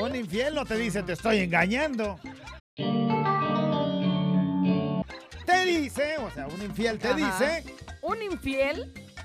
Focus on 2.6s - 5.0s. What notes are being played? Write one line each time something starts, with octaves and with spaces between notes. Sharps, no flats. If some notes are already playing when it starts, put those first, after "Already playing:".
D3 G3 A#3
D2 A4
G4
D3 G3 A#3 D#4
D#4
F#2 D4
D3 F#3 A3
F#2
D3 F#3 A3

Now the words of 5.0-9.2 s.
Te dice, o sea, un infiel te Ajá. dice. Un infiel,